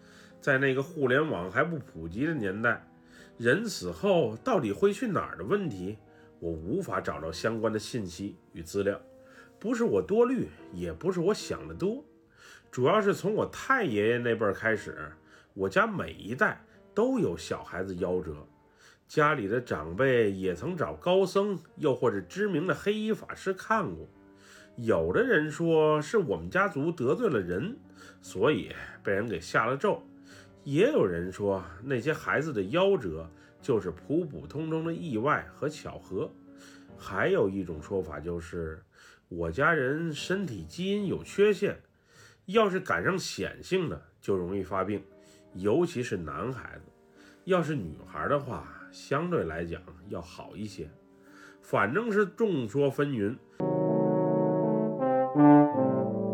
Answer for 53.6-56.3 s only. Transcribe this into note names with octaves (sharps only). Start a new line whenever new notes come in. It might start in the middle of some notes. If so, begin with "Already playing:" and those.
Already playing: C3 D#3 F#3
A3
A3
A3
C3 C4
D3 D4
A2 C3 G3 C4